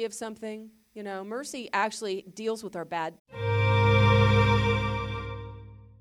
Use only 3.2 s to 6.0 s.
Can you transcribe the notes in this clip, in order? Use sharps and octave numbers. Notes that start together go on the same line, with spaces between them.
C2 G#2 A#4 C5 D6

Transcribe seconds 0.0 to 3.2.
of something. You know, mercy actually deals with our bad